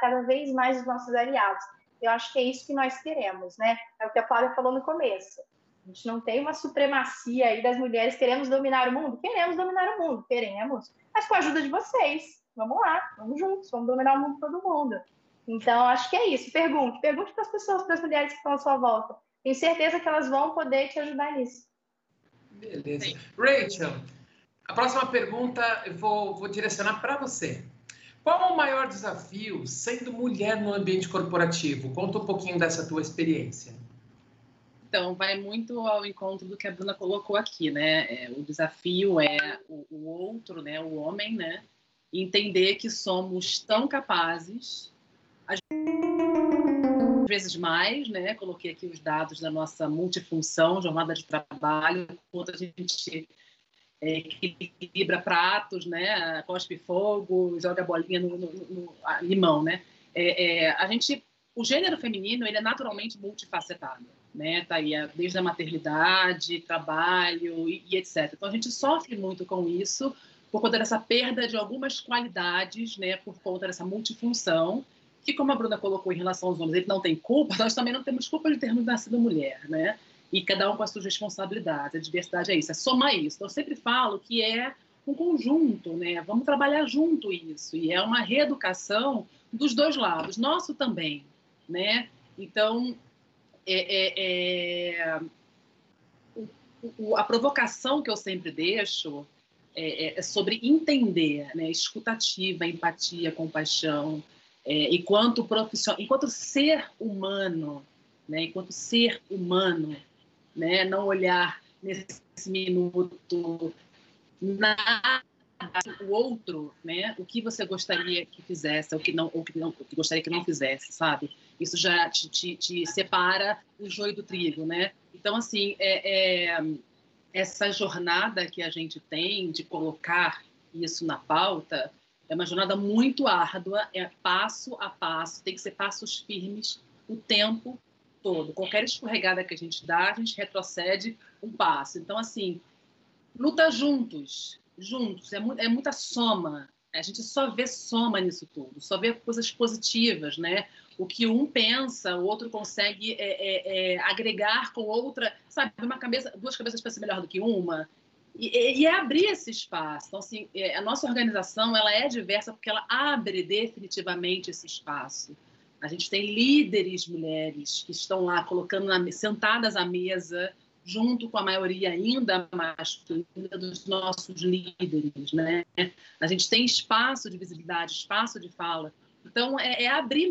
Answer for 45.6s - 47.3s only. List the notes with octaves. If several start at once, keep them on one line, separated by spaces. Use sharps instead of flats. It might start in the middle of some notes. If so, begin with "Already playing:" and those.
D#4
E4
F4
E4
D#4
D4
C#4
C4
A#3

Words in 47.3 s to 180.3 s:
vezes mais, né? Coloquei aqui os dados da nossa multifunção, jornada de trabalho, quanto a gente é, equilibra pratos, né? Cospe fogo, joga bolinha no, no, no limão, né? É, é, a gente, o gênero feminino, ele é naturalmente multifacetado, né? Tá aí desde a maternidade, trabalho e, e etc. Então a gente sofre muito com isso por conta dessa perda de algumas qualidades, né? Por conta dessa multifunção que, como a Bruna colocou em relação aos homens, ele não tem culpa, nós também não temos culpa de termos nascido mulher, né? e cada um com as suas responsabilidades. A diversidade é isso, é somar isso. Então, eu sempre falo que é um conjunto, né? Vamos trabalhar junto isso. E é uma reeducação dos dois lados, nosso também, né? Então, é, é, é... O, a provocação que eu sempre deixo é, é, é sobre entender, né? Escutativa, empatia, compaixão. Enquanto profissional, enquanto ser humano, né? Enquanto ser humano, né? Não olhar nesse minuto nada o outro, né? O que você gostaria que fizesse, o que não, o que não, o que gostaria que não fizesse, sabe? Isso já te, te, te separa o joio do trigo, né? Então, assim, é, é, essa jornada que a gente tem de colocar isso na pauta é uma jornada muito árdua, é passo a passo, tem que ser passos firmes o tempo todo. Qualquer escorregada que a gente dá, a gente retrocede um passo. Então, assim, luta juntos, juntos. É, mu é muita soma. A gente só vê soma nisso tudo, só vê coisas positivas, né? O que um pensa, o outro consegue é, é, é, agregar com outra, sabe? Uma cabeça, duas cabeças pensam melhor do que uma. E, e, é abrir esse espaço. Então, assim, é, a nossa organização ela é diversa porque ela abre definitivamente esse espaço. A gente tem líderes mulheres que estão lá colocando na, sentadas à mesa, junto com a maioria ainda masculina dos nossos líderes, né? A gente tem espaço de visibilidade, espaço de fala. Então, é, é, abrir